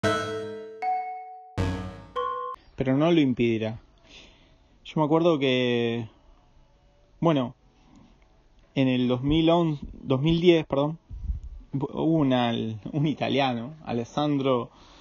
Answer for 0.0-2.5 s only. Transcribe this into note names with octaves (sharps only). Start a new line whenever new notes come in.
G#2 D#4 A4 E5 F#6 G6
F#5
G#1 F#2
B4 C6 C#6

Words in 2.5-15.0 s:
pero no lo impedirá. Yo me acuerdo que, bueno, en el 2011, 2010, perdón, hubo un italiano, Alessandro